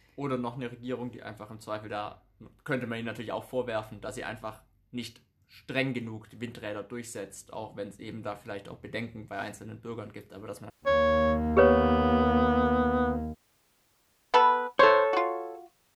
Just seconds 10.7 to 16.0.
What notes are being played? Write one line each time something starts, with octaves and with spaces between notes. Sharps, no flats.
D#2 A#3 C#5
B3 G4 B4 C#5
B3 A4 B4
A4 C5 C#5
F4 F#4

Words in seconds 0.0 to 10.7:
Oder noch eine Regierung, die einfach im Zweifel da, könnte man ihnen natürlich auch vorwerfen, dass sie einfach nicht streng genug die Windräder durchsetzt, auch wenn es eben da vielleicht auch Bedenken bei einzelnen Bürgern gibt, aber dass man